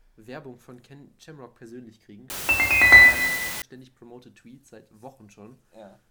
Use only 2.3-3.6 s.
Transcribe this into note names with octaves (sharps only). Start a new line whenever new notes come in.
E7
C7
D#7
B6
B6